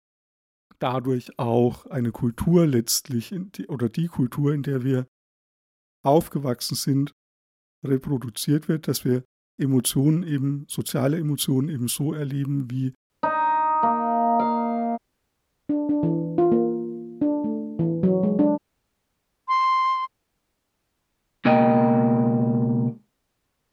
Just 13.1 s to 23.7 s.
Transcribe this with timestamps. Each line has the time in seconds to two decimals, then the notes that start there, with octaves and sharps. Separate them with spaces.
13.23 D#4
13.83 A#3
14.39 F5
15.69 D4
15.89 D4
16.03 E3
16.38 F4
16.52 A#3
17.21 D4
17.44 A3
17.79 E3
18.03 F#3
18.23 G#3
18.39 D4
19.48 C6
21.45 C#2 B2 A#3 A#4 D#5 G5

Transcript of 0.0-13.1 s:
dadurch auch eine Kultur letztlich die, oder die Kultur, in der wir aufgewachsen sind, reproduziert wird, dass wir Emotionen eben, soziale Emotionen eben so erleben, wie